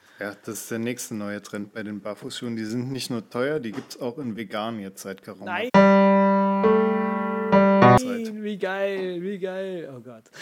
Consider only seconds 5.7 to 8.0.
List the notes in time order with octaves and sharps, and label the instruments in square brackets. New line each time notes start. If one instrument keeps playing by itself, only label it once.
[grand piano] G3
A3
G3
B2